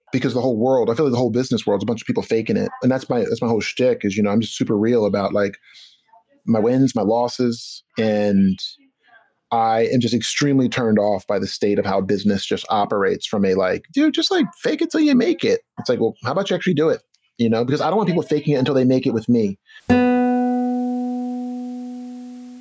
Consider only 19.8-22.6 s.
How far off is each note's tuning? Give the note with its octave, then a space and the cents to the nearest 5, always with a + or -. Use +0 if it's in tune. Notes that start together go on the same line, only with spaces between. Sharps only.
B3 +5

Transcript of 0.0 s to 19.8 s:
because the whole world, I feel like the whole business world is a bunch of people faking it. And that's my that's my whole shtick is, you know, I'm just super real about like my wins, my losses, and I am just extremely turned off by the state of how business just operates from a like, dude, just like fake it till you make it. It's like, well, how about you actually do it? You know, because I don't want people faking it until they make it with me.